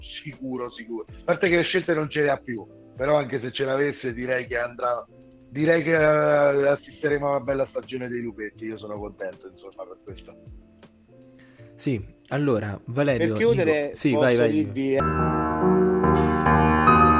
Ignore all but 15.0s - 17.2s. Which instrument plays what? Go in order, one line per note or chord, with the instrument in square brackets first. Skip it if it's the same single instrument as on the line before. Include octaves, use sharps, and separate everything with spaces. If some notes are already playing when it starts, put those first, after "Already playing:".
Already playing: [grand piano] D#2 E6
D#3
F#3
D#2
D#2
D#2 D#6